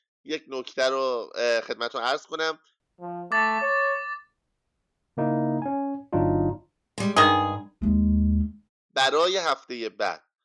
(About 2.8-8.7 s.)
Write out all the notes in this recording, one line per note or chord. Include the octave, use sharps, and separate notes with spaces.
F3
A3 D6 A6
C#5
C#3 A#3 D#4 E4
C#4 G#5
G1 F#3 D4 D#4 F4
G3 G#3
G2 D#3 G#3 G#4
D#2 G#3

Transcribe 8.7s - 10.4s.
برای هفته بعد